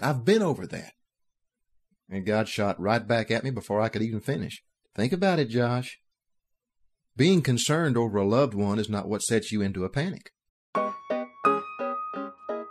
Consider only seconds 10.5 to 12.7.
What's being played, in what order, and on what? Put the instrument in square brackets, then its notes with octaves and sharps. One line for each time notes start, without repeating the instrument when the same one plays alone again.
[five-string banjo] G#3 B3 G4 B4 D#5 [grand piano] C#6
[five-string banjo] B3 G4 B4 D#5
[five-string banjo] E3 G#3 C#4 G#4 [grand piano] D#6
[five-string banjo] B3 G4 A#4 C#5
G#3 C#4 G4
A#3 E4 G#4 D#5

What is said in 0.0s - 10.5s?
I've been over that. And God shot right back at me before I could even finish. Think about it, Josh. Being concerned over a loved one is not what sets you into a panic.